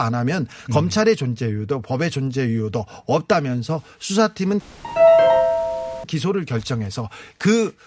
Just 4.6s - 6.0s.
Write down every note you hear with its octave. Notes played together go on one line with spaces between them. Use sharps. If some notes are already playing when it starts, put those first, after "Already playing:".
A#5
E5
A#5
C5
A#5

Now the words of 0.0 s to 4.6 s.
안 하면 검찰의 존재 이유도 법의 존재 이유도 없다면서 수사팀은